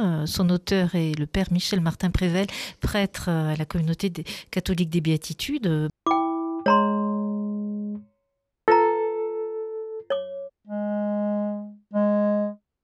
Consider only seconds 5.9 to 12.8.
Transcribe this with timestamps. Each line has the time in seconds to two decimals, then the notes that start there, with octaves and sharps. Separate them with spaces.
6.07 E4 G5 D6
6.66 G#3 C#5 A#5 C6
8.68 F4 A4 B4 A#5
10.10 C#5 D6
10.67 G#3
11.93 G#3